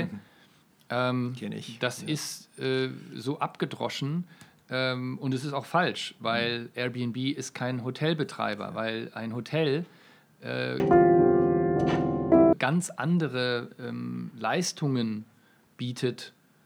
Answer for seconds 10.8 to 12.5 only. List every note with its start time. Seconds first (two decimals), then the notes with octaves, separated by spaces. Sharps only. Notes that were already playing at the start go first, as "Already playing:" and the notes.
Already playing: E1 E2 D3 G3 C4 G4
10.91 F4
11.19 E1 E2 D3 G3 C4
11.75 E1 E2 D3 G3 C4
12.32 D3 G3 C4 E4